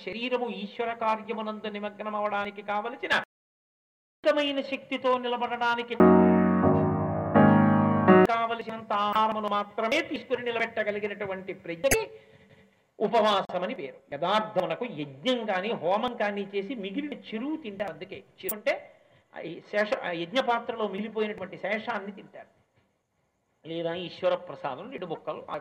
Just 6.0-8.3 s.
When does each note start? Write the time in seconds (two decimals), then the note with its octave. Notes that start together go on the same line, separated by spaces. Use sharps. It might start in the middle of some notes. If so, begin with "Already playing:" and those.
Already playing: F#2 F#3 A#3 D#4 F#4
6.63 G#1 F#2 D#3
7.34 G#2 D#3 A#3 C#4
8.08 F#3 D#4 F#4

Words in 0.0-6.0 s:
శరీరము ఈశ్వర కార్యమునందు నిమగ్నం అవడానికి కావలసిన అద్భుతమైన శక్తితో నిలబడడానికి